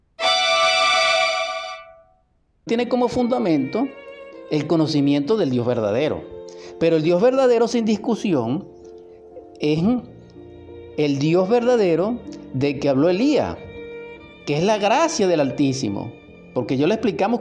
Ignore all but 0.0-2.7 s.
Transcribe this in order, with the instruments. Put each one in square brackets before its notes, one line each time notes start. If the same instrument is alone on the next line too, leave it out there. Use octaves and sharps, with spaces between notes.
[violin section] E5 F#5 D6